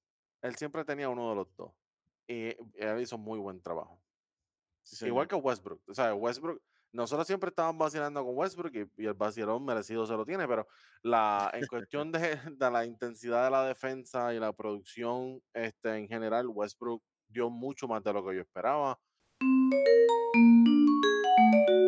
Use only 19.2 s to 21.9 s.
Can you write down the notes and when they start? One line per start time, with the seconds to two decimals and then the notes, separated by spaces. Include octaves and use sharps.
19.41 C4
19.72 C#5
19.86 A#4
20.09 A#5
20.34 A#3
20.66 D4
20.87 C#6
21.03 G#4
21.24 F#5
21.38 A3
21.53 D5
21.68 F#4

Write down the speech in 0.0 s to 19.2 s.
Él siempre tenía uno de los dos. Y él hizo muy buen trabajo. Sí, Igual que Westbrook. O sea, Westbrook, nosotros siempre estábamos vacilando con Westbrook y, y el vacilón merecido se lo tiene, pero la, en cuestión de, de la intensidad de la defensa y la producción este, en general, Westbrook dio mucho más de lo que yo esperaba.